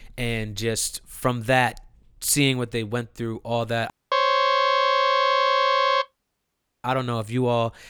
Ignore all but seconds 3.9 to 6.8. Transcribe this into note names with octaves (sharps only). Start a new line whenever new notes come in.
C5 C#5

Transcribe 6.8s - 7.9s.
I don't know if you all